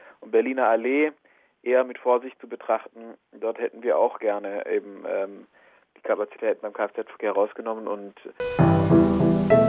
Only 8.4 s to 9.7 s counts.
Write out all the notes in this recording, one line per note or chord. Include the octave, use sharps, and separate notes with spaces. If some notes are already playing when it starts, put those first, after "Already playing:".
Already playing: B4
A1 G2 E3 G3
E2 E3 G3
E2 E3 G3
B2 A3 E5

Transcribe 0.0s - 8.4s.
Und Berliner Allee eher mit Vorsicht zu betrachten. Dort hätten wir auch gerne eben ähm, die Kapazitäten beim Kfz-Verkehr rausgenommen und